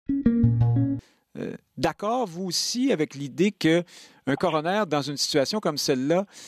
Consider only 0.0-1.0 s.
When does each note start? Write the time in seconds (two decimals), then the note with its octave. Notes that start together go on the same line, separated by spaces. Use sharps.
0.09 C#4
0.26 A#3
0.43 A#2
0.60 A#2
0.76 C#4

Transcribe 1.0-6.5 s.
euh, d'accord, vous aussi, avec l'idée que un coroner, dans une situation comme celle-là,